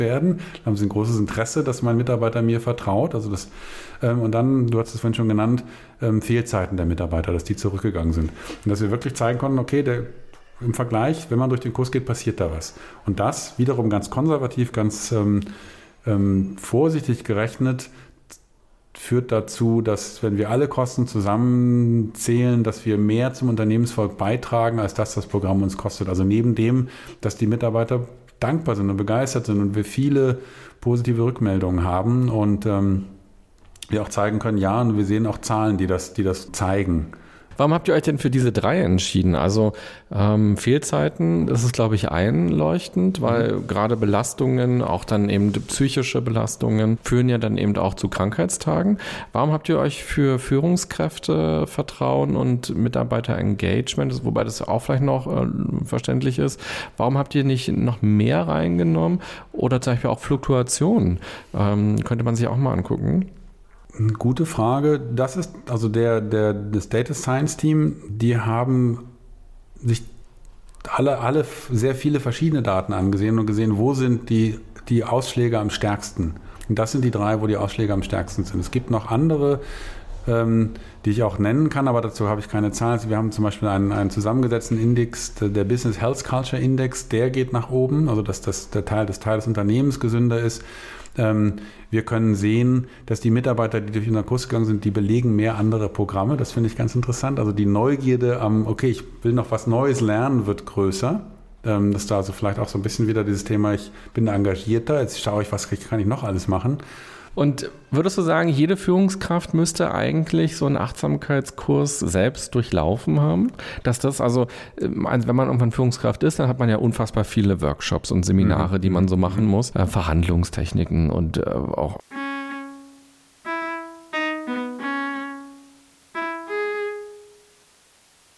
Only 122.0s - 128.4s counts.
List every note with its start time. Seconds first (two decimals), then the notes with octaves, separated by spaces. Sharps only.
122.12 C#4
123.46 E4
124.13 D#4
124.48 B3
124.80 C#4
126.15 E4
126.48 G#4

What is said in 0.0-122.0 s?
werden. Da haben sie ein großes Interesse, dass mein Mitarbeiter mir vertraut. Also das, ähm, und dann, du hast es vorhin schon genannt, ähm, Fehlzeiten der Mitarbeiter, dass die zurückgegangen sind. Und dass wir wirklich zeigen konnten, okay, der im Vergleich, wenn man durch den Kurs geht, passiert da was. Und das wiederum ganz konservativ, ganz ähm, ähm, vorsichtig gerechnet, führt dazu, dass wenn wir alle Kosten zusammenzählen, dass wir mehr zum Unternehmensvolk beitragen, als das das Programm uns kostet. Also neben dem, dass die Mitarbeiter dankbar sind und begeistert sind und wir viele positive Rückmeldungen haben und ähm, wir auch zeigen können, ja, und wir sehen auch Zahlen, die das, die das zeigen. Warum habt ihr euch denn für diese drei entschieden? Also ähm, Fehlzeiten, das ist, glaube ich, einleuchtend, weil mhm. gerade Belastungen, auch dann eben psychische Belastungen, führen ja dann eben auch zu Krankheitstagen. Warum habt ihr euch für Führungskräfte Vertrauen und Mitarbeiter-Engagement, wobei das auch vielleicht noch äh, verständlich ist, warum habt ihr nicht noch mehr reingenommen oder zum Beispiel auch Fluktuationen? Ähm, könnte man sich auch mal angucken. Gute Frage. Das ist also der, der, das Data Science Team, die haben sich alle, alle sehr viele verschiedene Daten angesehen und gesehen, wo sind die, die Ausschläge am stärksten. Und das sind die drei, wo die Ausschläge am stärksten sind. Es gibt noch andere, ähm, die ich auch nennen kann, aber dazu habe ich keine Zahlen. Also wir haben zum Beispiel einen, einen zusammengesetzten Index, der Business Health Culture Index, der geht nach oben, also dass das der Teil des Teil des Unternehmens gesünder ist. Ähm, wir können sehen, dass die Mitarbeiter, die durch unseren Kurs gegangen sind, die belegen mehr andere Programme. Das finde ich ganz interessant. Also die Neugierde am, okay, ich will noch was Neues lernen, wird größer. Ähm, dass da also vielleicht auch so ein bisschen wieder dieses Thema, ich bin engagierter, jetzt schaue ich, was kann ich noch alles machen. Und würdest du sagen, jede Führungskraft müsste eigentlich so einen Achtsamkeitskurs selbst durchlaufen haben? Dass das also, ähm, also wenn man irgendwann Führungskraft ist, dann hat man ja unfassbar viele Workshops und Seminare, mhm. die man so machen mhm. muss, äh, Verhandlungstechniken und äh, auch